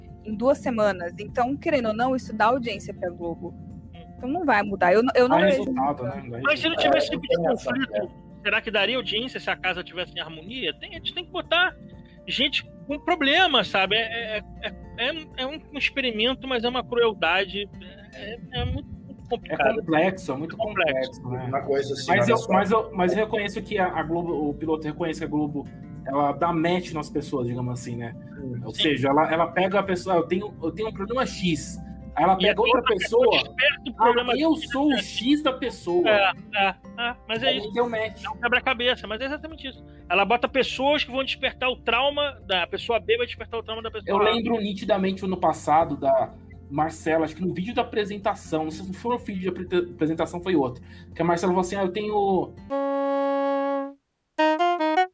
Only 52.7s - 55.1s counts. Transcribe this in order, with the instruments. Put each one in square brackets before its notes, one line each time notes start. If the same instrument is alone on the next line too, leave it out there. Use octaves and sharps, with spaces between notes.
[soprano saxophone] C#4
D#4
F4
D#4
F#4